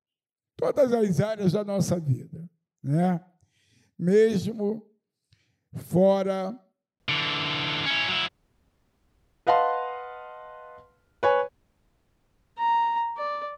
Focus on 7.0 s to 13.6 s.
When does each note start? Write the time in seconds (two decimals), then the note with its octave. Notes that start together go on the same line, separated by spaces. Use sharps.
7.09 D3 E3
7.86 C#4 E4
8.08 F#3 E4
9.47 B4 D#5 F5 F#5 A5 C6
11.23 B4 C#5 G#5
12.58 A#5
13.17 D5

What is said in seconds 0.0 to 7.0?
Todas as áreas da nossa vida, né? Mesmo fora